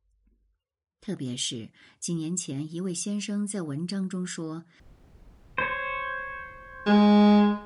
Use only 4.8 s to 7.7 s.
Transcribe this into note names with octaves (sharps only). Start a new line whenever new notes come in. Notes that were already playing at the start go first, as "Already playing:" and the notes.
C5 C#5
G#3